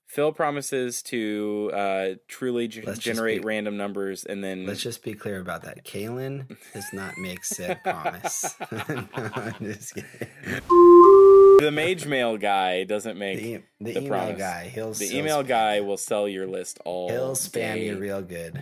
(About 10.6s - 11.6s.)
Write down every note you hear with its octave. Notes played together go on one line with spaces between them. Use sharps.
F4
G4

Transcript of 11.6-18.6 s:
the mage mail guy doesn't make The, e- the the email promise. guy, he'll the email guy you. will sell your list all He'll spam day you real good.